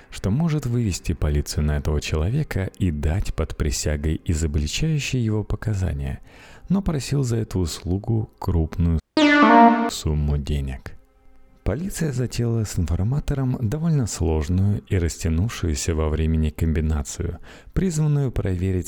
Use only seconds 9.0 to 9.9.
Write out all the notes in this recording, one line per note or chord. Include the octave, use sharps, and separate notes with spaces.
D#4
D4
A3
A#3